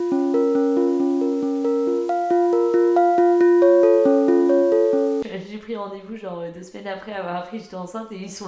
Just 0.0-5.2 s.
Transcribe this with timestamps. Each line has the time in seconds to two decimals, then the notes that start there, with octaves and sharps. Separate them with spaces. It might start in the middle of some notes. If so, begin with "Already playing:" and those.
Already playing: F4
0.12 C#4
0.34 A#4
0.55 C#4
0.77 F4
1.00 C#4
1.21 A#4
1.43 C#4
1.65 A#4
1.87 F4
2.09 F5
2.30 F4
2.53 A#4
2.74 F4
2.96 F5
3.18 F4
3.41 F4
3.62 C#5
3.83 A4
4.05 C#4
4.28 F4
4.49 C#5
4.72 A4
4.93 C#4